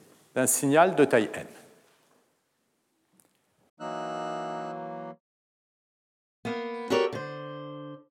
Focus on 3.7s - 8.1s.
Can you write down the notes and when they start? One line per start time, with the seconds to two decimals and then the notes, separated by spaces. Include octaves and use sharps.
3.80 E3 F#3 A#3 D#4 E6 F#6
6.45 A#3 B3
6.90 F#4 G4 A4 A#4 C#5 D5
7.13 D3 C5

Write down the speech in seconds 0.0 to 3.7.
d'un signal de taille n.